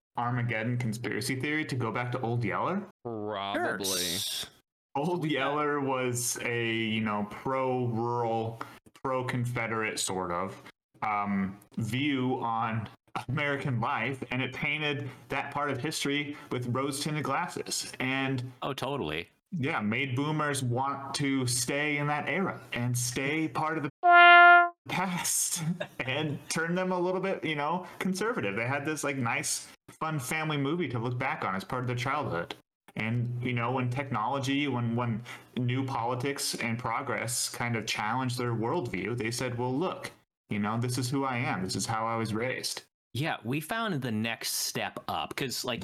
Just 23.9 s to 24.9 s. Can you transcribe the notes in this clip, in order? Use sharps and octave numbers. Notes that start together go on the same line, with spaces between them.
F4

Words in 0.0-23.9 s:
Armageddon conspiracy theory to go back to Old Yeller? Probably. Old Yeller was a you know pro rural, pro Confederate sort of um, view on American life, and it painted that part of history with rose tinted glasses, and oh totally yeah, made boomers want to stay in that era and stay part of the